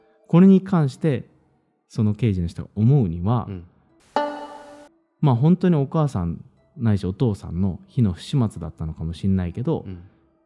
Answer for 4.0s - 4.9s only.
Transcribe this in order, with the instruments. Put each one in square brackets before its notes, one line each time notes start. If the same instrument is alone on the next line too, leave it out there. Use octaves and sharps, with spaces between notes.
[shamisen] D4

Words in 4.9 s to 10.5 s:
まあ本当にお母さんないしお父さんの火の不始末だったのかもしれないけど、うん